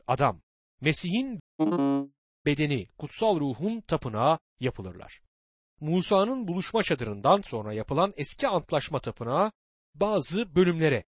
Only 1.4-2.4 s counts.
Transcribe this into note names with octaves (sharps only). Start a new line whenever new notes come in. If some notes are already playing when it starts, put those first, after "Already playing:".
D#3
G#2
F3
C#3